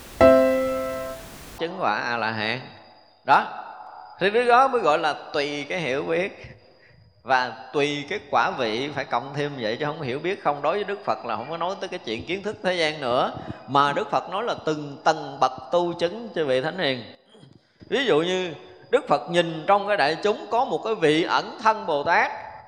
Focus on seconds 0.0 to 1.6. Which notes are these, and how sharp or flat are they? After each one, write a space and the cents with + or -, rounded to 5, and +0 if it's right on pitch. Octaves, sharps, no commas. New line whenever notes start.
C4 +0 E5 +0